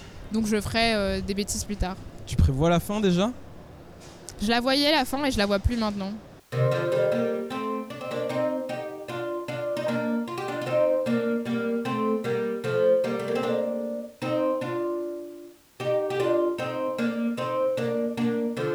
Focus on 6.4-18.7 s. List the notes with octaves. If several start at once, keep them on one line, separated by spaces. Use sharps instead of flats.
C3 D#3
D3 F3
D#3 G3
G3 A#3
A3 C4
D4
C4
A#3 D4
C4 D#4
D#4 G4
D4 F4
D4 F4
D#4
A#3 D4
F4
G4
D4 F4
F4
C4 D#4
A#3 D4
G3 A#3
A3 C4
G3 A#3
F3 A3
G3 A#3
A3
A#3
C4
A#3 D4
C4 D#4
D4 F4
D#4 G4
G4
D4 F4
C4 D#4
A#3 D4
C4 D#4
A#3 D4
A#3 D4
D3 F3